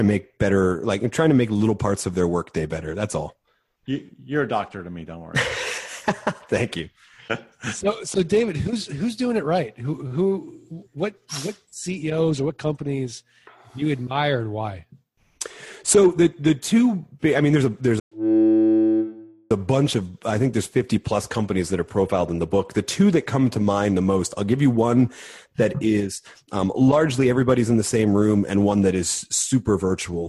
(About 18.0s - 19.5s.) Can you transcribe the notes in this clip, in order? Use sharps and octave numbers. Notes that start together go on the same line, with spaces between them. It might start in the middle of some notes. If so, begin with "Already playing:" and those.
A2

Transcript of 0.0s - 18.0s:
to make better, like I'm trying to make little parts of their workday better. That's all. You, you're a doctor to me. Don't worry. Thank you. So, so David, who's who's doing it right? Who who what what CEOs or what companies you admire and why? So the the two, I mean, there's a there's